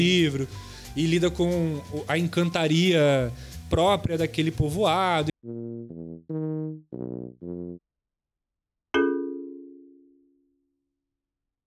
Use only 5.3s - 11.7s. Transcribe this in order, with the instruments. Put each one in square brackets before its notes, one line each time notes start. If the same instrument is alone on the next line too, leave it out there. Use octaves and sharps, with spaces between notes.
[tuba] A#2
E2
D#3
B1
F2
[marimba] C#4 F4 G#4 A4